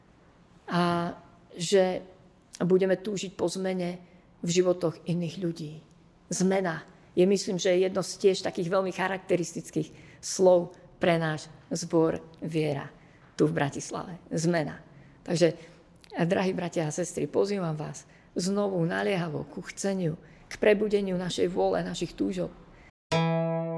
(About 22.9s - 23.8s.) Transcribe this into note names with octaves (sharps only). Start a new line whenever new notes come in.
E3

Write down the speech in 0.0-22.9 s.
A že budeme túžiť po zmene v životoch iných ľudí. Zmena je myslím, že je jedno z tiež takých veľmi charakteristických slov pre náš zbor viera tu v Bratislave. Zmena. Takže, drahí bratia a sestry, pozývam vás znovu naliehavo ku chceniu, k prebudeniu našej vôle, našich túžob,